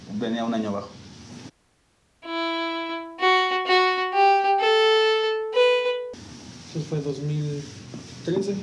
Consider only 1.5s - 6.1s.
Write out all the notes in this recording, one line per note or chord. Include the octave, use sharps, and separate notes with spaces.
E4
F#4
F#4
G4
A4
B4